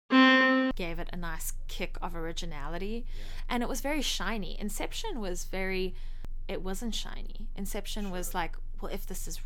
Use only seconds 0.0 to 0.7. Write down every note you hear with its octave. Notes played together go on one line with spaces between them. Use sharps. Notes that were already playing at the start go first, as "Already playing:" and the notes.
C4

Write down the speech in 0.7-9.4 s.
gave it a nice kick of originality, Yeah. and it was very shiny. Inception was very, it wasn't shiny. Inception was like, well, if this is